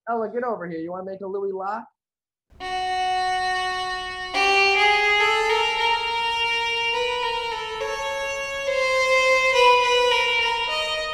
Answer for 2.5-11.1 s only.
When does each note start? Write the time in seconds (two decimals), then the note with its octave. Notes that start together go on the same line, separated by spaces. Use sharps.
2.61 F#4
4.34 G4
4.77 G#4
5.21 A4
5.50 A#4
5.78 A#4
6.93 B4
7.22 A#4
7.51 A4
7.80 C#5
8.67 C5
9.54 B4
9.82 B4
10.11 A#4
10.40 A#4
10.69 D#5